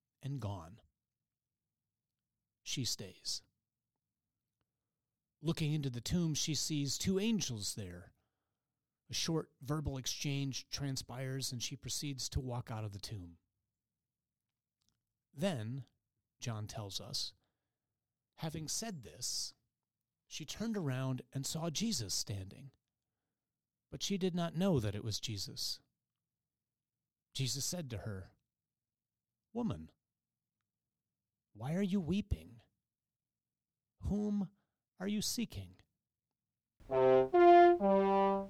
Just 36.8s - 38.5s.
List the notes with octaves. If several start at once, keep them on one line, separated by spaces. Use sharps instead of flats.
C3
F4
G3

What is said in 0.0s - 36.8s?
and gone. She stays. Looking into the tomb, she sees two angels there a short verbal exchange transpires, and she proceeds to walk out of the tomb. Then, John tells us, having said this, she turned around and saw Jesus standing. But she did not know that it was Jesus. Jesus said to her, Woman, why are you weeping? Whom are you seeking?